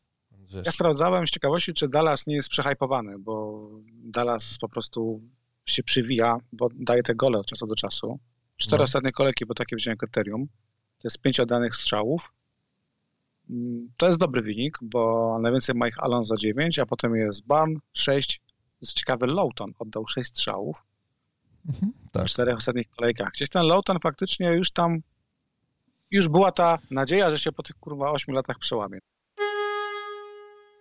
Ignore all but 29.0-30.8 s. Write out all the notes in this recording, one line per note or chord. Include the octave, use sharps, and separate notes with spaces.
G#4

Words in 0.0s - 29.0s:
Wiesz. Ja sprawdzałem z ciekawości, czy Dallas nie jest przehypowany, bo Dallas po prostu się przywija, bo daje te gole od czasu do czasu. Cztery no. ostatnie kolejki, bo takie wziąłem kryterium. To jest pięć oddanych strzałów. To jest dobry wynik, bo najwięcej ma ich Alonso 9, a potem jest Barn 6. Jest ciekawy, Lowton oddał 6 strzałów mhm, tak. w czterech ostatnich kolejkach. Gdzieś ten Lowton faktycznie już tam już była ta nadzieja, że się po tych kurwa 8 latach przełamie.